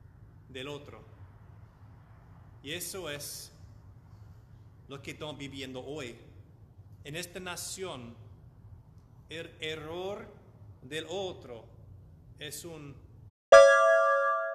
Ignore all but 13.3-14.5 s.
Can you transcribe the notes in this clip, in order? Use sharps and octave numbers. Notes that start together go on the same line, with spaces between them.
C#5 E5 D6 F6 G#6